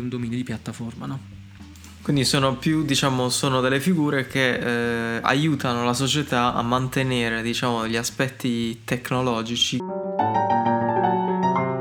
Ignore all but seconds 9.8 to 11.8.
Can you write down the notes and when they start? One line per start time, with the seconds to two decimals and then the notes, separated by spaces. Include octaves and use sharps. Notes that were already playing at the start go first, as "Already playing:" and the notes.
Already playing: F#3
9.88 G3
10.03 G3
10.19 A2 F#5 A5
10.34 G3 G5 A#5
10.50 A#2 G5 A#5
10.65 A#2 G5 A#5
10.81 A#2 A#5
10.88 A5
10.96 F#3 G5
11.04 F#5 A5
11.12 F#3
11.28 F#3
11.43 C3 A#5
11.56 C3 C6